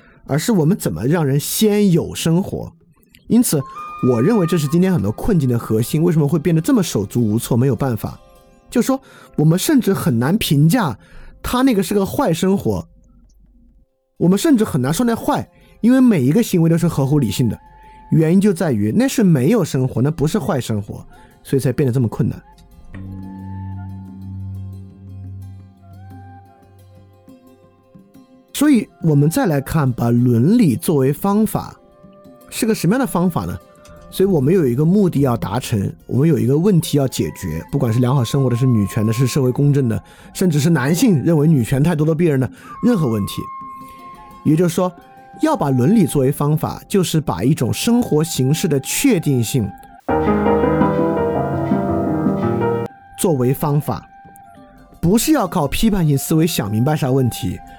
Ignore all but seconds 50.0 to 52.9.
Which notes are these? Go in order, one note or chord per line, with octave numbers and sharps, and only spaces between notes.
D#2 A#4
G#3 G#4
D#2 A#4
D#3 B4
G3 B4
E3
E2 A#4
C#3
E2
G3
E2
D#3
G3
A#2
A#2 A#4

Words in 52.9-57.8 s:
作为方法，不是要靠批判性思维想明白啥问题，